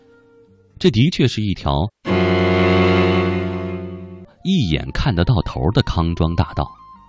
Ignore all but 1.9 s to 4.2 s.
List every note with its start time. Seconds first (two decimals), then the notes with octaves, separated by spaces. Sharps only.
2.06 F#2 F3